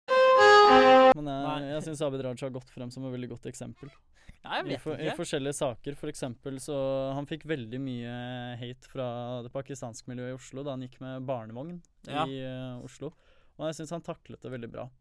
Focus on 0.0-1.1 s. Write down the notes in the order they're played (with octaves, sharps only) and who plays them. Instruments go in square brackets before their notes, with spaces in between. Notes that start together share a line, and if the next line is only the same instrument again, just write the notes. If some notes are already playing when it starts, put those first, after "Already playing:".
[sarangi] C5
G#4
C4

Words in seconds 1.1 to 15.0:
men jeg, Nei. jeg syns Abid Raja har gått frem som et veldig godt eksempel. Ja, jeg I, for, ikke. I forskjellige saker, for eksempel så Han fikk veldig mye hate fra det pakistanske miljøet i Oslo da han gikk med barnevogn Ja. i uh, Oslo. Og jeg syns han taklet det veldig bra.